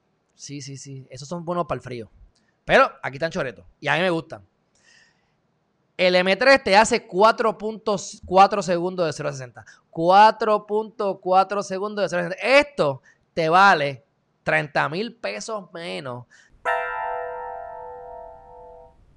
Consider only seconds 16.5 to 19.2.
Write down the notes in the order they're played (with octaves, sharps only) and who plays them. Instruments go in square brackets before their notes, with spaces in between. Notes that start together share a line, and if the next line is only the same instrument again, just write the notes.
[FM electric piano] B4 E5 F5 G5 A5 A#5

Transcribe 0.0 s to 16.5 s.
Sí, sí, sí. Esos son buenos para el frío. Pero aquí están choretos. Y a mí me gustan. El M3 te hace 4.4 segundos de 0 a 60. 4.4 segundos de 0 a 60. Esto te vale 30 mil pesos menos.